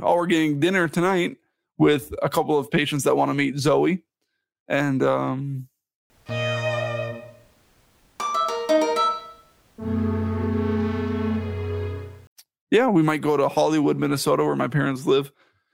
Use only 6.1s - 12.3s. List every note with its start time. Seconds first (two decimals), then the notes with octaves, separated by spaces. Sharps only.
6.29 A#2 D#5
8.20 D6
8.34 E5
8.48 A#4
8.69 D#4
8.81 A#4
8.96 E5
9.78 F#2 B2 A3 G#4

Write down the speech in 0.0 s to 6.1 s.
Oh, we're getting dinner tonight with a couple of patients that want to meet Zoe, and um,